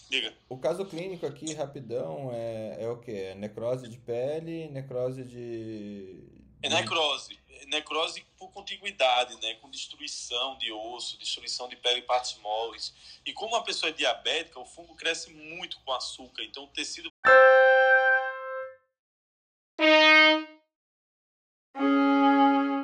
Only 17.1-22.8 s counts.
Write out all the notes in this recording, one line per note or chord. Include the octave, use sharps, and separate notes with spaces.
C5 G5 E6 A6
D#4
C#4 G#4